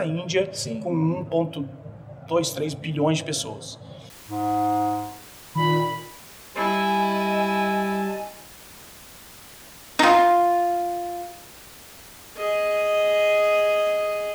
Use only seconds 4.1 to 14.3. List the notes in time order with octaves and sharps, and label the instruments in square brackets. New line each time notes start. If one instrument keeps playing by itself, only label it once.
[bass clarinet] G#2
[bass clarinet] A#2 [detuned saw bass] D#3 [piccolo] B5
[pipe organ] G3 A5 [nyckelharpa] E4 [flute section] D#5 G#5
[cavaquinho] D#4 F4
[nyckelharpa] G#4 D#5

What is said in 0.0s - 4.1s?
Índia, Sim. com 1,2, 3 bilhões de pessoas.